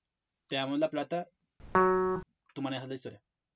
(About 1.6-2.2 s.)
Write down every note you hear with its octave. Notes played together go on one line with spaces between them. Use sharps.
F#3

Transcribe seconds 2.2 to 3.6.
tú manejas la historia.